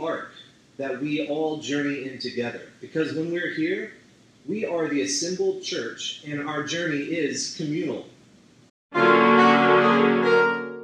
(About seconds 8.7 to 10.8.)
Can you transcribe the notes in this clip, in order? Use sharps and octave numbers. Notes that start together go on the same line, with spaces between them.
D3 F#3 A#3 C#4 F4
F#4
G#4
A#4